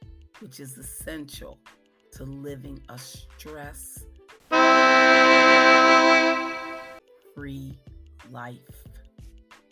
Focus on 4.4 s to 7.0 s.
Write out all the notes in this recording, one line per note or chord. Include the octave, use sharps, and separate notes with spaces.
C4 E4